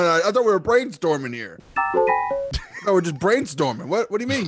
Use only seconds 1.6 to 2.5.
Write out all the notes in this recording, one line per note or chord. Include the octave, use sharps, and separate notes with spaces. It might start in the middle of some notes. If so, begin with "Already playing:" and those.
G5 A#5 D6 E6 A6 E7
F#4 A4 C5 A5
G5 G#5 B5 A#6 B6 D#7
C#5